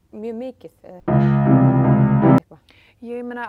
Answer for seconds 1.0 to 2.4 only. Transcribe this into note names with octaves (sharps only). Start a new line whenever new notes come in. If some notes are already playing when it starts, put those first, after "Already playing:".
C#2
C3 E3 G3
C#2
C3 E3 G3